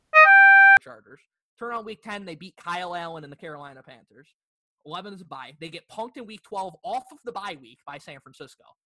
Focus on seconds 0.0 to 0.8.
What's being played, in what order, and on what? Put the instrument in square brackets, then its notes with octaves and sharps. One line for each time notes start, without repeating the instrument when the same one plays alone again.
[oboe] D#5
G5